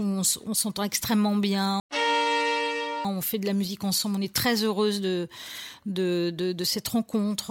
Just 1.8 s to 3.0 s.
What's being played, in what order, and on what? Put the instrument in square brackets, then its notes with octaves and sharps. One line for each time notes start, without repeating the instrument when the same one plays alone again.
[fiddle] D4 A#4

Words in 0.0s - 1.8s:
On, s'entend extrêmement bien.